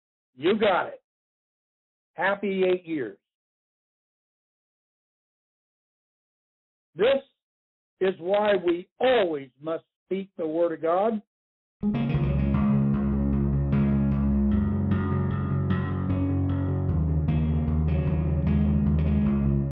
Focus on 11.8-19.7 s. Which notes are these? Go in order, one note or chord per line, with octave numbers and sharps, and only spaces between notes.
G#3
C#3 A#3
C#2 D#3
F#3
C#3 G#3
C#2
C#3
C#2
C#3
C#2
C#3
C#2 G#3
C#3
C#2
C#3
F#2
C#3
F#2
C#3
F#2
C#3
F#2
C#3
F#2 C#4
C#3
F#2
C#3
D#2
C#3
D#2 A#3
C#3
D#2
C#3 F#3
D#2
C#3
D#2 G#3
C#3
D#2
F#3
C#3 G#3
C#2
C#3